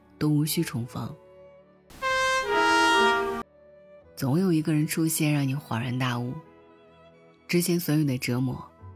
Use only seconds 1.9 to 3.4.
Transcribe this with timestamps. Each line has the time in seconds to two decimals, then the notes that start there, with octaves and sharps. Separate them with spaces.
2.03 C5
2.46 E4 G#4 A#4
2.93 A#3 G4